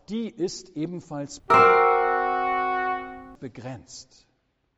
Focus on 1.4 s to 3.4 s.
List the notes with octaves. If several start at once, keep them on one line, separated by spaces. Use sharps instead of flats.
C4 F#4 A#4 E5 D6 E6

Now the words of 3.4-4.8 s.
begrenzt.